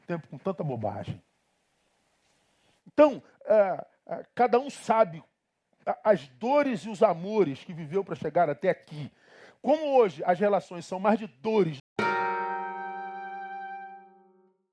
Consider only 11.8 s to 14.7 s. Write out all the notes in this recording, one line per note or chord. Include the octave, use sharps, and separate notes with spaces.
F#3 G3 A#4 G5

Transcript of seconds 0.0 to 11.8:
tempo com tanta bobagem. Então, é, é, cada um sabe as dores e os amores que viveu para chegar até aqui. Como hoje as relações são mais de dores